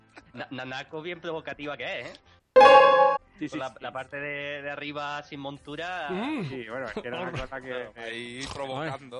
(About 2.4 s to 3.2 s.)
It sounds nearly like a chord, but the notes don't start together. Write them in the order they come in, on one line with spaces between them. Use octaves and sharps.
C5 G#5 C#5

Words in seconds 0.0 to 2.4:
Na- Nanako bien provocativa que es, ¿eh?